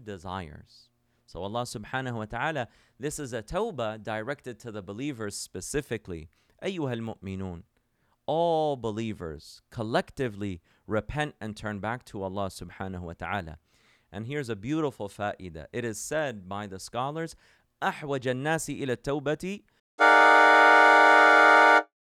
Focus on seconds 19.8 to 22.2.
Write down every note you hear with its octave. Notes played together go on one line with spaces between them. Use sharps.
D#4 G#4 A#4 D5 F5 F#5